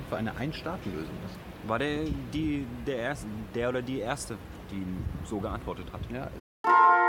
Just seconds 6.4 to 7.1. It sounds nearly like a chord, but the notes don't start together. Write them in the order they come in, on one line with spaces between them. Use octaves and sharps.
A4 F4 A#4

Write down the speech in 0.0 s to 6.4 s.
für eine Ein-Staaten-Lösung ist. War der, die, der, erste, der oder die erste, die so geantwortet hat? Ja,